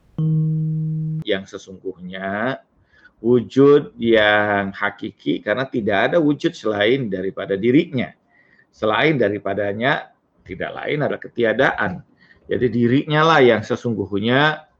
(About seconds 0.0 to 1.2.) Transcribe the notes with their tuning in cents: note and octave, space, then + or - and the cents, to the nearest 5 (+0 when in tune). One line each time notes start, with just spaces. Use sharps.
D#3 +15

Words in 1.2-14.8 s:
yang sesungguhnya, wujud yang hakiki karena tidak ada wujud selain daripada dirinya. Selain daripadanya tidak lain adalah ketiadaan. Jadi dirinya lah yang sesungguhnya